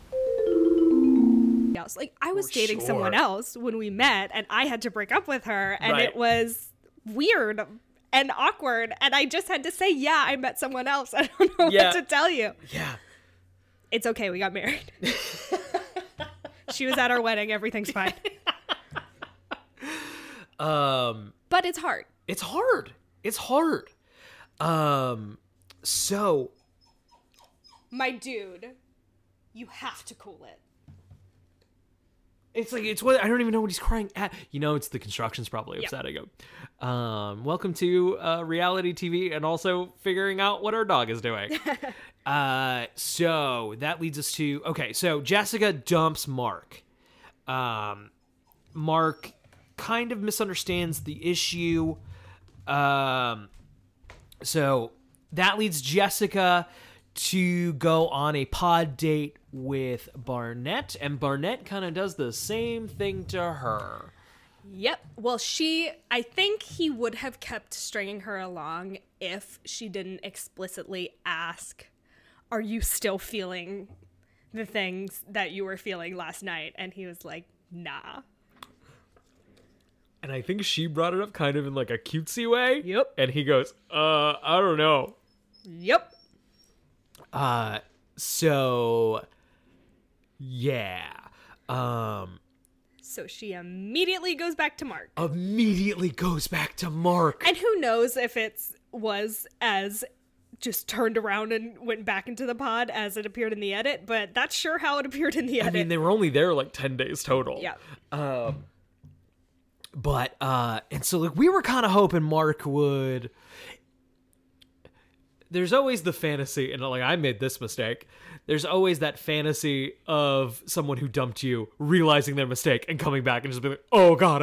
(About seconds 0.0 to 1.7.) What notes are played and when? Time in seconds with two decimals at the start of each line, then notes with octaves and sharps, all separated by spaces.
0.12 C5
0.27 A#4
0.38 A4
0.47 F4
0.52 E4
0.65 F4
0.78 E4
0.91 C4
1.04 C4
1.16 A#3